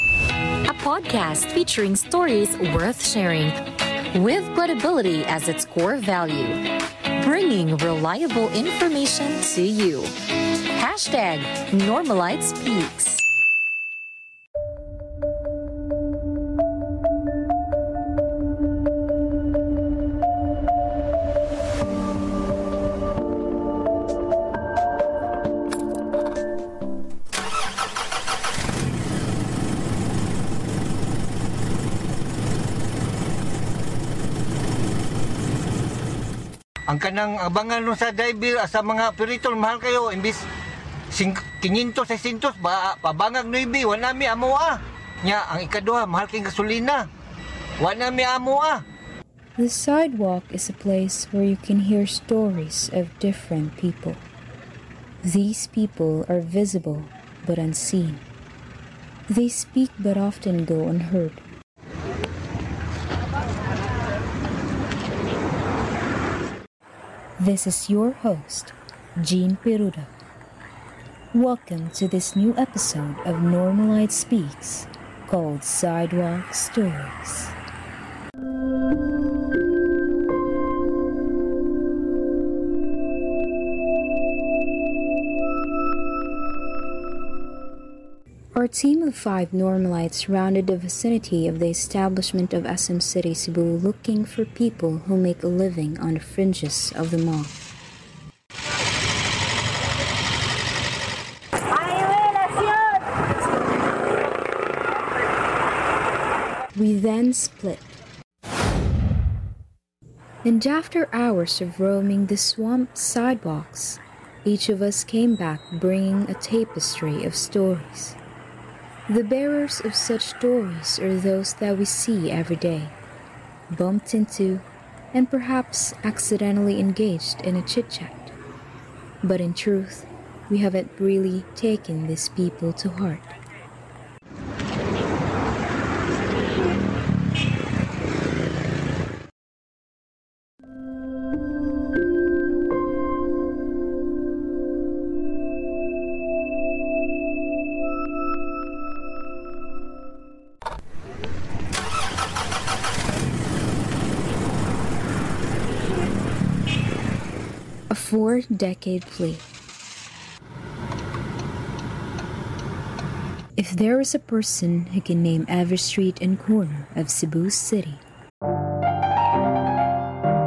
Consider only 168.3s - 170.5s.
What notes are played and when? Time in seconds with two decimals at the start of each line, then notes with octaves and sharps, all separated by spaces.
168.42 G2 D3 F3
168.82 F5
168.87 G5
169.02 G5
169.11 G#5
169.17 A#5
169.32 F2 C3 G3 G5
169.44 F5
169.55 G5
169.67 G#5
169.77 F5
170.23 D#3 G3 F5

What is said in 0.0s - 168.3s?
a podcast featuring stories worth sharing with credibility as its core value, bringing reliable information to you. Hashtag Normalite Speaks. Ang kanang abangan no sa diver sa mga piritol mahal kayo imbis sing 500 600 ba pabangag no ibi wa nami amo ah. Nya ang ikaduha mahal kay gasolina. Wa nami amo ah. The sidewalk is a place where you can hear stories of different people. These people are visible but unseen. They speak but often go unheard. This is your host, Jean Peruda. Welcome to this new episode of Normalite Speaks called Sidewalk Stories. Our team of five Normalites rounded the vicinity of the establishment of SM City Cebu looking for people who make a living on the fringes of the mall. We then split. And after hours of roaming the swamp sidewalks, each of us came back bringing a tapestry of stories. The bearers of such stories are those that we see every day, bumped into, and perhaps accidentally engaged in a chit chat. But in truth, we haven't really taken these people to heart. Four decade plea. If there is a person who can name every street and corner of Cebu City,